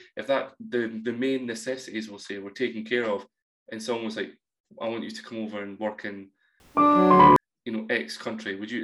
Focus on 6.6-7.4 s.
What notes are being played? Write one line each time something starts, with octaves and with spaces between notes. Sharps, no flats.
D4 D6
F#3
D2 C6
B5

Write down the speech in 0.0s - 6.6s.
If that the the main necessities, we'll say, were taken care of, and someone was like, "I want you to come over and work in